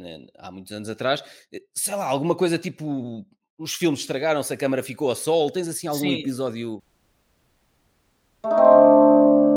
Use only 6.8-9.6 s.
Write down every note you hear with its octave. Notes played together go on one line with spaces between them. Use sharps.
A3
D#4
C4
D4
D3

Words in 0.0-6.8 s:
Há muitos anos atrás. Sei lá, alguma coisa tipo. Os filmes estragaram-se, a câmara ficou a sol. Tens assim algum Sim, episódio.